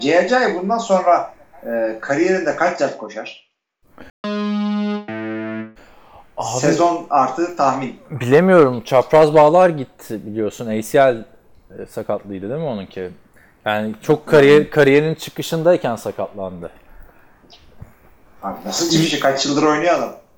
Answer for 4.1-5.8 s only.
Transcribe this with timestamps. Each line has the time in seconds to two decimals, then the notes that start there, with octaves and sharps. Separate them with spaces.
4.24 G#3
5.08 A2